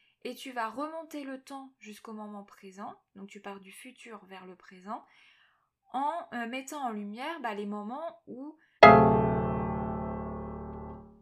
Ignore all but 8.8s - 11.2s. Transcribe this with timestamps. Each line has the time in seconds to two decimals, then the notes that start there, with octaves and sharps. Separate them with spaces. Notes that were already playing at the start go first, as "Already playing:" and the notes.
8.83 D1 C3 A3 G#4 E5 F5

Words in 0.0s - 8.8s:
et tu vas remonter le temps jusqu'au moment présent, donc tu pars du futur vers le présent, en euh, mettant en lumière bah, les moments où